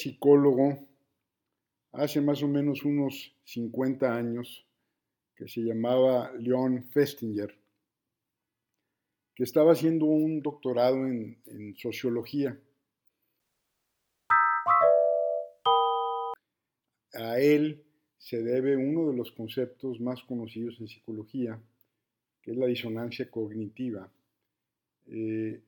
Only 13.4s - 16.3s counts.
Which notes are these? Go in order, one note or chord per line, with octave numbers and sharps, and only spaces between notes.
A#5 D#6 E6 G6 A6 B6
F5 C6 C#6 D#6 E6 B6
B4 D5 E5
A#4 G5 B5 D#6 G7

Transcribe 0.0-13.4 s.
psicólogo hace más o menos unos 50 años que se llamaba Leon Festinger, que estaba haciendo un doctorado en, en sociología.